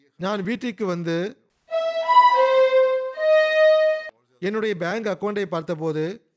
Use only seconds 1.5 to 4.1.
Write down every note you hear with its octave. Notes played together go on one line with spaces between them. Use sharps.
E5
B5
C5
D#5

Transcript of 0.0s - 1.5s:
நான் வீட்டிற்கு வந்து